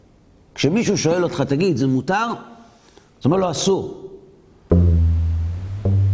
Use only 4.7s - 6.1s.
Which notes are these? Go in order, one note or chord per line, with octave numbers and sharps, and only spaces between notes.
F2
E2
F2
F#2
G2
G#2
G2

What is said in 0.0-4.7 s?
כשמישהו שואל אותך, תגיד, זה מותר? זאת אומרת לו, אסור.